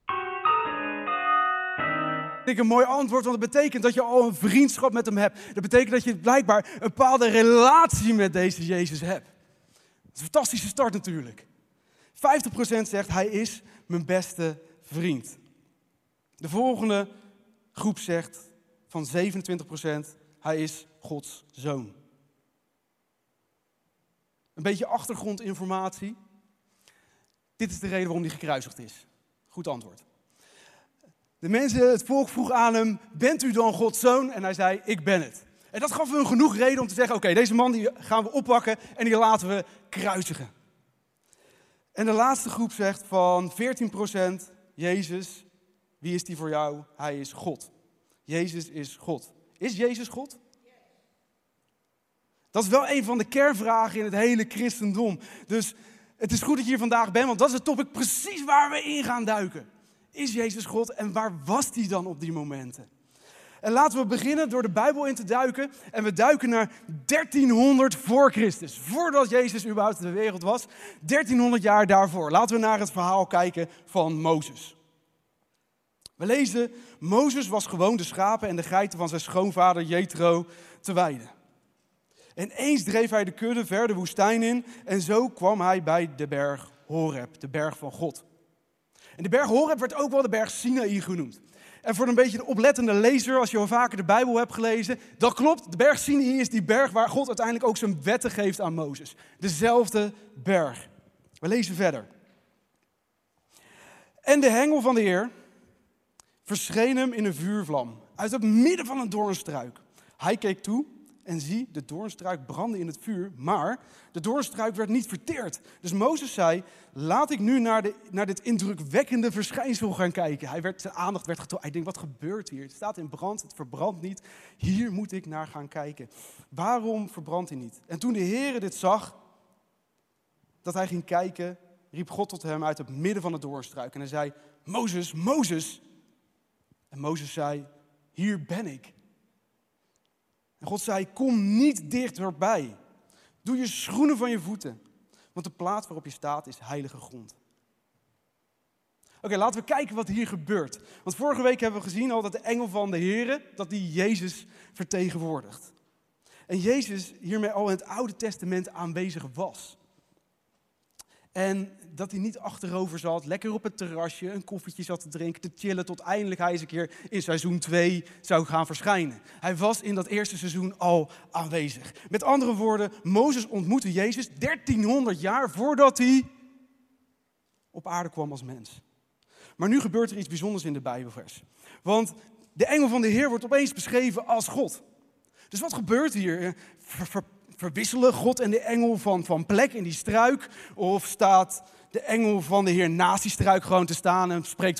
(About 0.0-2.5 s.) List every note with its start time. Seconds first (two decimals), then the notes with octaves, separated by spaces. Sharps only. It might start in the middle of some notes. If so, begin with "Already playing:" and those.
0.09 F#4 G4 C#6
0.45 A4 B4 A#5 D#6
0.65 G#3 D4 B4 C#5
1.07 F#4 F5 D#6
1.78 D#3 C4 D4 D#4 E5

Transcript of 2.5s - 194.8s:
ik een mooi antwoord, want dat betekent dat je al een vriendschap met hem hebt. Dat betekent dat je blijkbaar een bepaalde relatie met deze Jezus hebt. Is een fantastische start natuurlijk. 50% zegt hij is mijn beste vriend. De volgende groep zegt van 27% hij is Gods zoon. Een beetje achtergrondinformatie. Dit is de reden waarom hij gekruisigd is. Goed antwoord. De mensen, het volk vroeg aan hem, bent u dan Gods zoon? En hij zei, ik ben het. En dat gaf hem genoeg reden om te zeggen, oké, deze man die gaan we oppakken en die laten we kruisigen. En de laatste groep zegt van 14%, Jezus, wie is die voor jou? Hij is God. Jezus is God. Is Jezus God? Dat is wel een van de kernvragen in het hele christendom. Dus het is goed dat je hier vandaag bent, want dat is het topic precies waar we in gaan duiken. Is Jezus God en waar was hij dan op die momenten? En laten we beginnen door de Bijbel in te duiken. En we duiken naar 1300 voor Christus. Voordat Jezus überhaupt de wereld was. 1300 jaar daarvoor. Laten we naar het verhaal kijken van Mozes. We lezen, Mozes was gewoon de schapen en de geiten van zijn schoonvader Jethro te weiden. En eens dreef hij de kudde ver de woestijn in en zo kwam hij bij de berg Horeb, de berg van God. En de berg Horeb werd ook wel de berg Sinaï genoemd. En voor een beetje de oplettende lezer, als je al vaker de Bijbel hebt gelezen, dat klopt, de berg Sinaï is die berg waar God uiteindelijk ook zijn wetten geeft aan Mozes. Dezelfde berg. We lezen verder. En de hengel van de Heer verscheen hem in een vuurvlam uit het midden van een doornstruik. Hij keek toe en zie, de doornstruik brandde in het vuur, maar de doornstruik werd niet verteerd. Dus Mozes zei, laat ik nu naar, de, naar dit indrukwekkende verschijnsel gaan kijken. Hij werd, zijn aandacht werd getrokken. Hij denkt, wat gebeurt hier? Het staat in brand, het verbrandt niet. Hier moet ik naar gaan kijken. Waarom verbrandt hij niet? En toen de Heere dit zag, dat hij ging kijken, riep God tot hem uit het midden van de doornstruik. En hij zei, Mozes, Mozes. En Mozes zei, hier ben ik. En God zei, kom niet dichterbij. Doe je schoenen van je voeten. Want de plaats waarop je staat is heilige grond. Oké, laten we kijken wat hier gebeurt. Want vorige week hebben we gezien al dat de engel van de Here, dat die Jezus vertegenwoordigt. En Jezus hiermee al in het Oude Testament aanwezig was. En dat hij niet achterover zat, lekker op het terrasje, een koffietje zat te drinken, te chillen, tot eindelijk hij eens een keer in seizoen 2 zou gaan verschijnen. Hij was in dat eerste seizoen al aanwezig. Met andere woorden, Mozes ontmoette Jezus 1300 jaar voordat hij op aarde kwam als mens. Maar nu gebeurt er iets bijzonders in de Bijbelvers. Want de engel van de Heer wordt opeens beschreven als God. Dus wat gebeurt hier? Verwisselen God en de engel van, van plek in die struik? Of staat de engel van de Heer naast die struik gewoon te staan en spreekt